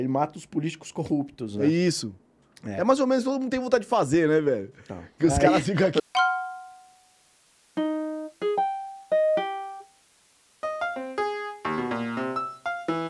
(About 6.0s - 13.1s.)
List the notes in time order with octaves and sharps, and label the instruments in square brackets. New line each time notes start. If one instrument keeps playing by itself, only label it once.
[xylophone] F#5 C6 F6
[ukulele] D#4
G#4
G5
D#5
G4
[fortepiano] D#5
F5
C4
G#4
D#2
B2
A#2
C3
E6
F5
E3